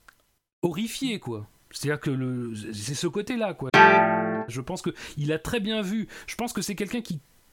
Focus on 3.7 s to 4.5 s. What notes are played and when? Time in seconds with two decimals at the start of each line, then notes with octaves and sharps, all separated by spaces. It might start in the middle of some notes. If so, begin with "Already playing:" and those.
3.74 A2 F3 G3 A3 G4